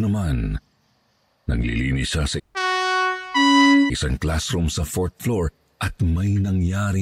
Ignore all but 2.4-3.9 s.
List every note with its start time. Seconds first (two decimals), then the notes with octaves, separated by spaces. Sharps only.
2.56 F#4
3.35 C#4 B5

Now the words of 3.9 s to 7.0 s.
isang classroom sa fourth floor at may nangyari